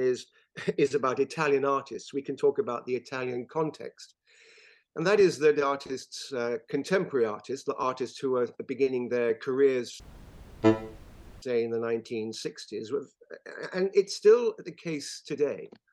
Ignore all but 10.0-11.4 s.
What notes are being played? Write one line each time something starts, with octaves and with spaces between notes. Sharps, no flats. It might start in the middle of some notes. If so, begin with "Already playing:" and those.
A2